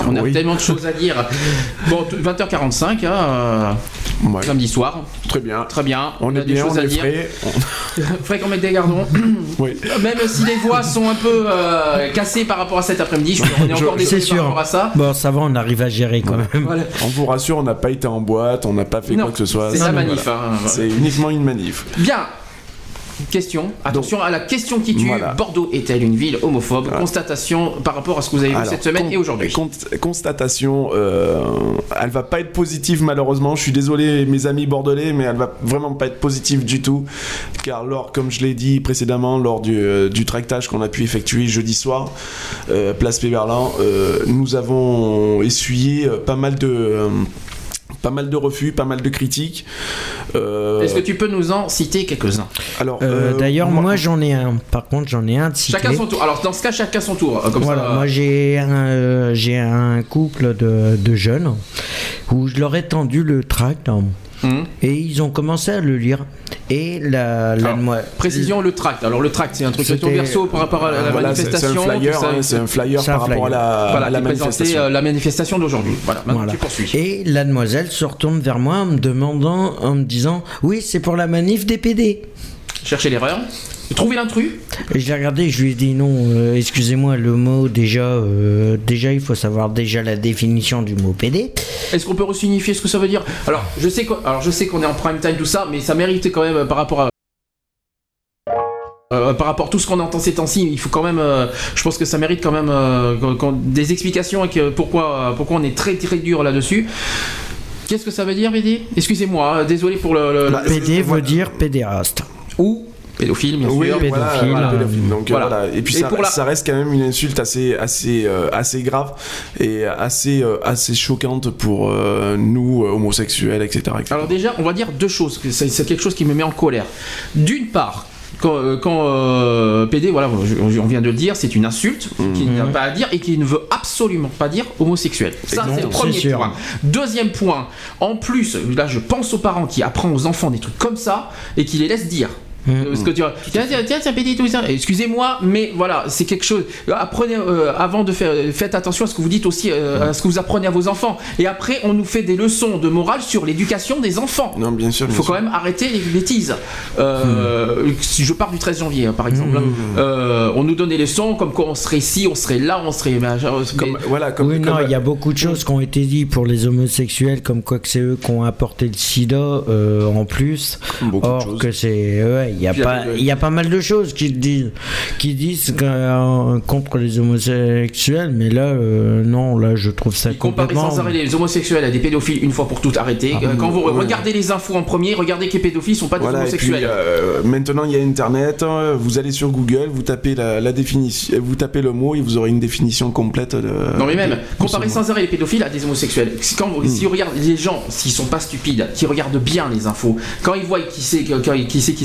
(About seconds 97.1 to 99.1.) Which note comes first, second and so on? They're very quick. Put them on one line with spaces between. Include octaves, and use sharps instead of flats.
D5 F5 A#4 G#5 C#6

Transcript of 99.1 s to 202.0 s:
euh, par rapport à tout ce qu'on entend ces temps-ci, il faut quand même, je pense que ça mérite quand même des explications et que pourquoi, pourquoi on est très très dur là-dessus. Qu'est-ce que ça veut dire, Bédi Excusez-moi, désolé pour le, le- Bah, le- PD veut dire pédéraste. ou pédophile, bien Oui, sûr. pédophile, voilà, euh, pédophile. Donc voilà. voilà. Et puis Et ça, pour la- ça reste quand même une insulte assez, assez, euh, assez grave et assez, euh, assez choquante pour euh, nous euh, homosexuels, etc. etc. Alors déjà, on va dire deux choses. C'est quelque chose qui me met en colère. D'une part, quand, quand PD, voilà, je- on vient de le dire, c'est une insulte qui n'a pas à dire et qui ne veut absolument pas dire homosexuel. Ça, c'est le premier sûr. point. Deuxième point, en plus, là, je pense aux parents qui apprennent aux enfants des trucs comme ça et qui les laissent dire. Euh, ce que tu tiens, tiens, tiens, tiens, PD, tout ça. Excusez-moi, mais voilà, c'est quelque chose. Apprenez euh, avant de faire, faites attention à ce que vous dites aussi, euh, à ce que vous apprenez à vos enfants. Et après, on nous fait des leçons de morale sur l'éducation des enfants. Non, bien sûr. Il faut sûr. quand même arrêter les bêtises. Euh, Si je pars du 13 janvier, hein, par exemple, hein, euh, on nous donne des leçons comme quoi on serait ici, on serait là, on serait. Comme, mais- voilà, comme, oui, non, il y a beaucoup de choses qui ont été dites pour les homosexuels, comme quoi que c'est eux qui ont apporté le sida euh, en plus. Beaucoup de Or choses. que c'est. Ouais, il y, a Puis pas- le- il y a pas mal de choses qui disent, qui disent que, euh, contre les homosexuels, mais là, euh, non, là, je trouve ça Comparer complètement. sans arrêt les homosexuels à des pédophiles une fois pour toutes, arrêtez. Euh, Quand vous ouais. regardez les infos en premier, regardez que les pédophiles sont pas des Voilà, et puis homosexuels. euh, maintenant il y a Internet, hein, vous allez sur Google, vous tapez la, la définition, vous tapez le mot et vous aurez une définition complète de. Non mais même, mot. sans arrêt les pédophiles à des homosexuels. Si, quand, si on regarde les gens, s'ils sont pas stupides, qui regardent bien les infos, quand ils voient qui c'est qui, c'est qui